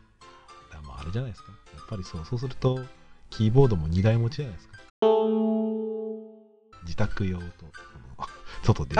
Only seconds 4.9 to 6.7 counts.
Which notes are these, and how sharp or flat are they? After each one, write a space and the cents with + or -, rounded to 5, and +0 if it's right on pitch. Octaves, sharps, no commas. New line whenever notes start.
A3 +0 G#4 -5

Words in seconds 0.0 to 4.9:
あ、まああれじゃないですか。やっぱりそう、そうすると、キーボードも2台持ちじゃないですか。